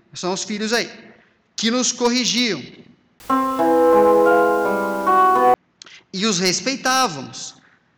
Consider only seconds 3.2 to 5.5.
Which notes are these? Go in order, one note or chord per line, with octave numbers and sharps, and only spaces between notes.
C4
E3
G#3
F5
G3
F#4
B3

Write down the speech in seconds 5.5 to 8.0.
e os respeitávamos.